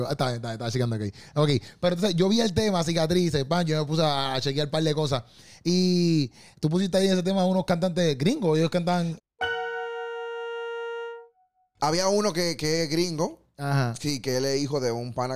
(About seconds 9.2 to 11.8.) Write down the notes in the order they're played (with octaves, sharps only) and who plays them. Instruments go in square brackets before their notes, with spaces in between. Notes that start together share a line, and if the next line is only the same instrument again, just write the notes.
[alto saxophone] A#4 [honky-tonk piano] F#5 F#6 F#7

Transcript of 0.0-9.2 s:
Está bien, está bien, checando aquí. Ok, pero entonces yo vi el tema, cicatrices, pan, yo me puse a chequear un par de cosas. Y tú pusiste ahí en ese tema unos cantantes gringos, ellos cantan.